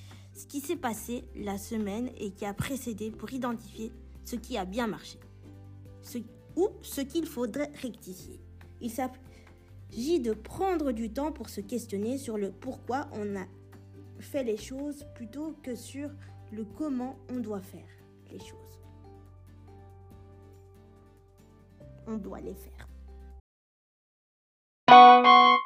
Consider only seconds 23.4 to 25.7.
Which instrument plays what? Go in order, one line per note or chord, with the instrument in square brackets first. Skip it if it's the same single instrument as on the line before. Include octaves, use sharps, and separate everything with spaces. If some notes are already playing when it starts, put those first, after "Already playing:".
[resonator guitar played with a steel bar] B3 F#5 [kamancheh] B4 C#6
[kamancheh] C6 C#6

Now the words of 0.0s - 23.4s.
ce qui, s'est passé la semaine et qui a précédé pour identifier ce qui a bien marché ce, ou ce qu'il faudrait rectifier. Il s'agit de prendre du temps pour se questionner sur le pourquoi on a fait les choses plutôt que sur le comment on doit faire les choses. On doit les faire.